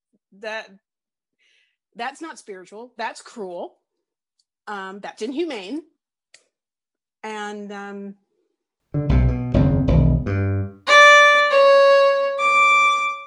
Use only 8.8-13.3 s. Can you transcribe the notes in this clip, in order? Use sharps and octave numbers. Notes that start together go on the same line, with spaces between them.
D3
B1 C3
B2
F#1 E2 D#3 C4
E1 B1 B2 D#3
G2
D5
C#5
D6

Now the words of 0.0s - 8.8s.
that that's not spiritual. That's cruel. Um that's inhumane. And um